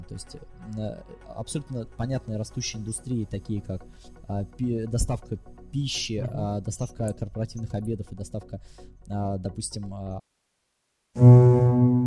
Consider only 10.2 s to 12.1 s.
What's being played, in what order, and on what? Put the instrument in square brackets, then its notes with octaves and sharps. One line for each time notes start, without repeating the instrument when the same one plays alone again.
[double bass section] B2